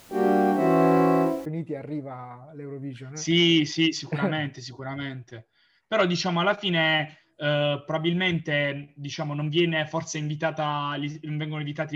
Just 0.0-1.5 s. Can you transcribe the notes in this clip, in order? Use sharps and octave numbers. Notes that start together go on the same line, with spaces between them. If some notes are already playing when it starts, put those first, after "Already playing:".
G3 A#3 D4 F#4 G4 G5
E3 C#4 E4 F#4 C5 E5